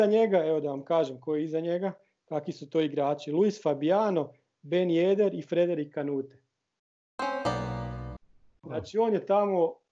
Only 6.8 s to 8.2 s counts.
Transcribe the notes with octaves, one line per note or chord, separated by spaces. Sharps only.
C4 C#4 C5
B1 A#3 B3 D5